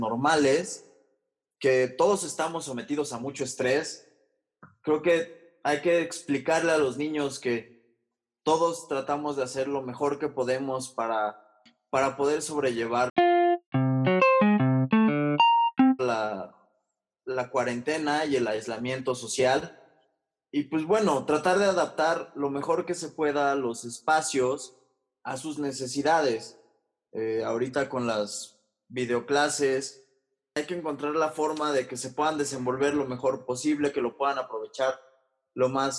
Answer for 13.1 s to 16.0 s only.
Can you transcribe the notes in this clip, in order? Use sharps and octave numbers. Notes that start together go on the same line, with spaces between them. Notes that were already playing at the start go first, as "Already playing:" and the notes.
F4
C3
F#3
C5
G#3
C3
A3
D3
A#5
C4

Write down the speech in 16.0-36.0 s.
la, la cuarentena y el aislamiento social. Y pues bueno, tratar de adaptar lo mejor que se pueda los espacios a sus necesidades. Eh, ahorita con las videoclases, hay que encontrar la forma de que se puedan desenvolver lo mejor posible, que lo puedan aprovechar lo más